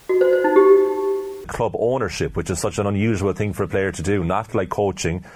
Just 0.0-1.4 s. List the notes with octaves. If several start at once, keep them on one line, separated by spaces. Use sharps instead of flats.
F#4
C5
C5
D#4
G4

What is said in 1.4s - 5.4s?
club ownership, which is such an unusual thing for a player to do, not like coaching,